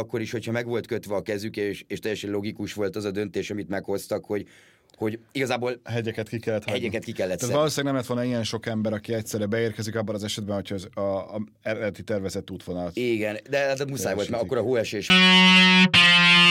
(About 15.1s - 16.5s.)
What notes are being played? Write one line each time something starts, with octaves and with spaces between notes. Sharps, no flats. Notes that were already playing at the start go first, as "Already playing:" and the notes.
Already playing: F#3
F3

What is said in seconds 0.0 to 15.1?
akkor is, hogyha meg volt kötve a kezük, és, és teljesen logikus volt az a döntés, amit meghoztak, hogy, hogy igazából hegyeket ki kellett hagyni. Hegyeket ki kellett Tehát valószínűleg nem lett volna ilyen sok ember, aki egyszerre beérkezik abban az esetben, hogyha az, a, a eredeti tervezett útvonalat. Igen, de, de muszáj volt, mert akkor a hóesés